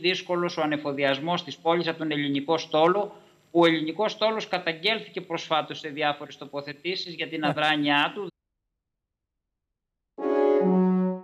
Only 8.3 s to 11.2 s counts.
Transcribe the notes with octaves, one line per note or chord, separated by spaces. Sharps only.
C#4 D4 E4 F#4 G#4
F#3